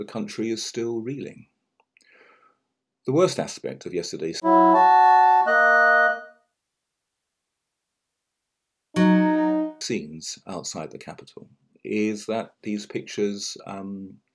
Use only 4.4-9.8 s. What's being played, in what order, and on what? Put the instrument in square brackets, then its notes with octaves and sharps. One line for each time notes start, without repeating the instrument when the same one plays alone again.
[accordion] F#3 E4
F#4 A5
A#3 D#5 F#6
[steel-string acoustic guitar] F#3 [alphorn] D#4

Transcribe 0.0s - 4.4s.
country is still reeling. The worst aspect of yesterday's